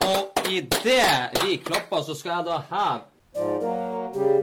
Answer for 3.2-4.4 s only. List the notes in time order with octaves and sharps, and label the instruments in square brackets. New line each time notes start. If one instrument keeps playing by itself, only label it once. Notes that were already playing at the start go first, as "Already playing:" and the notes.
[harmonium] G#2 F3 [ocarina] D5
[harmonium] F#3 A#3 [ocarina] A#4
[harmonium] C#3 G3 [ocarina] G4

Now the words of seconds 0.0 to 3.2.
Og idet vi klapper, så skal jeg da heve